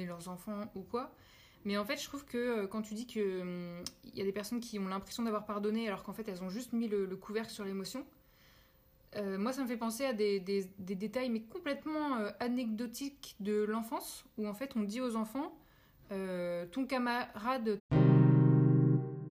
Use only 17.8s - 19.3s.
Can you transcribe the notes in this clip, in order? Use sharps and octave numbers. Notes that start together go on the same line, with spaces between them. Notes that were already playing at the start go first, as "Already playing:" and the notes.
C3 D#3 F#3 G3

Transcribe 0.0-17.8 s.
leurs enfants ou quoi. Mais en fait, je trouve que euh, quand tu dis qu'il hum, y a des personnes qui ont l'impression d'avoir pardonné alors qu'en fait elles ont juste mis le, couvercle sur l'émotion, euh, moi ça me fait penser à des, des, détails mais complètement euh, anecdotiques de l'enfance où en fait on dit aux enfants ton camarade